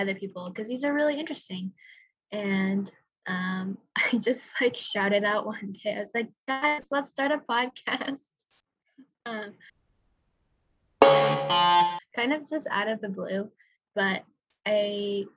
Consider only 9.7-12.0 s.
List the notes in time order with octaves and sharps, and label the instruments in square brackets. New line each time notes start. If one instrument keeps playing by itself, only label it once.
[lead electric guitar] D2 [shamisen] C#5
[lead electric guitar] F3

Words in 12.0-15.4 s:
kind of just out of the blue. But I,